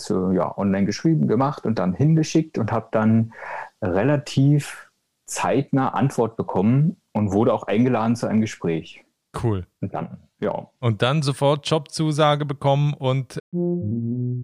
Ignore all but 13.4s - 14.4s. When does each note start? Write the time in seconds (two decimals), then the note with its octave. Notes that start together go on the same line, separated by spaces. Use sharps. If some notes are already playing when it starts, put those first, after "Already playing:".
13.53 F3
13.81 G#2
13.91 A#2
14.02 A#2
14.11 B2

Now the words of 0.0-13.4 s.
so, ja, online geschrieben, gemacht und dann hingeschickt und habe dann relativ zeitnah Antwort bekommen und wurde auch eingeladen zu einem Gespräch. Cool. Und dann ja. Und dann sofort Jobzusage bekommen und